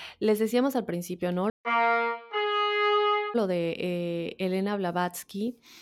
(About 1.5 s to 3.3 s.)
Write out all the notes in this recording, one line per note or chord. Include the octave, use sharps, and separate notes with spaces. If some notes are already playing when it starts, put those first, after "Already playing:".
A#3
G#4